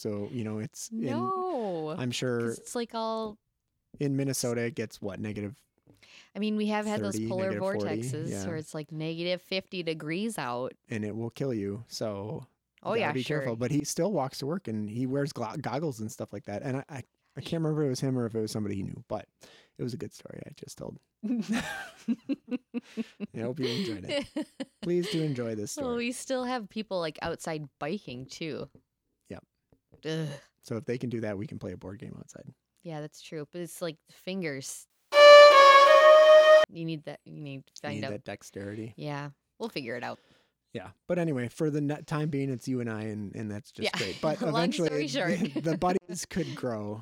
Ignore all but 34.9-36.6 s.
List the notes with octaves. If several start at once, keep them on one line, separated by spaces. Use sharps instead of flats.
D5
C#5
D#5